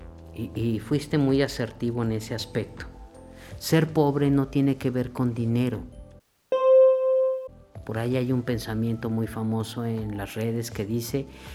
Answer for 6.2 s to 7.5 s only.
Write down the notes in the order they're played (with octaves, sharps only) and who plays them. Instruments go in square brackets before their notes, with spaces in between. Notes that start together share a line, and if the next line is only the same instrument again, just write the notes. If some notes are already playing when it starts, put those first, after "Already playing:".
[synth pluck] C5